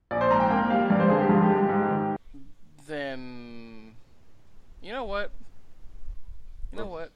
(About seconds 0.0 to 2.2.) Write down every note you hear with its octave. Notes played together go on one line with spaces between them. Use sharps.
A#1 D5
C5
G#2 A#5
G5
A#3 G5
G3 F5
G2 D5
C5
D3 G#4
G4
G2 F4
G4
G#3
G4
G#2
D#3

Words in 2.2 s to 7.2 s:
Then You know what? You know what?